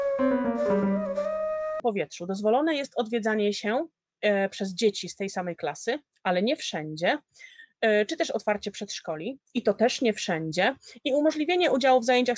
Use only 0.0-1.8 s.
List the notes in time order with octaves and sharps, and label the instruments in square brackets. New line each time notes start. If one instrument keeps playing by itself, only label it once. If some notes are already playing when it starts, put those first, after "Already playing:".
Already playing: [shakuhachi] C#5
[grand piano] C4
B3
A#3
[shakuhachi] D5
[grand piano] G#3
G3
[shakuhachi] D5
[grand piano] G3
[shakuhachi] D#5
C#5
D5
D#5